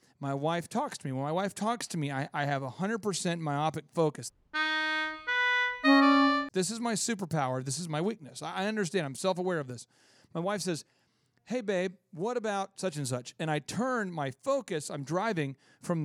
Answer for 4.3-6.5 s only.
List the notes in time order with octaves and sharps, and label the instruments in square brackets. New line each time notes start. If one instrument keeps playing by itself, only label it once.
[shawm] D#4
B4
[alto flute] C#4 [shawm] D#5
[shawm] D5